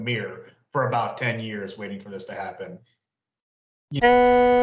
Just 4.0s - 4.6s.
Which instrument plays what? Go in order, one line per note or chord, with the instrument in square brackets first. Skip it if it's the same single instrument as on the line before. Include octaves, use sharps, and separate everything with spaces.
[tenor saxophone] B3